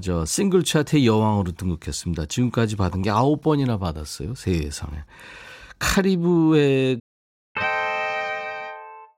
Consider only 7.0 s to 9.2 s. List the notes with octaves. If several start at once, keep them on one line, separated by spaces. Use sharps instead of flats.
A4 C5 D#5 G5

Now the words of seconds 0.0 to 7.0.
저 싱글 차트의 여왕으로 등극했습니다. 지금까지 받은 게 9번이나 받았어요. 세상에. 카리브의